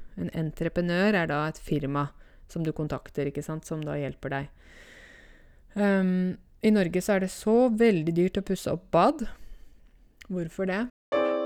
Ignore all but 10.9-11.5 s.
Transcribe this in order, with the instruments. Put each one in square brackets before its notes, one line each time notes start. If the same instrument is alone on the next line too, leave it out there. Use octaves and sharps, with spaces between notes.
[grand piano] C4 E4 G#4 C#5 [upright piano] D5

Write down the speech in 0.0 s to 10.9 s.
En entreprenør er da et firma som du kontakter, ikke sant, som da hjelper deg. Um, I Norge så er det så veldig dyrt å pusse opp bad. Hvorfor det?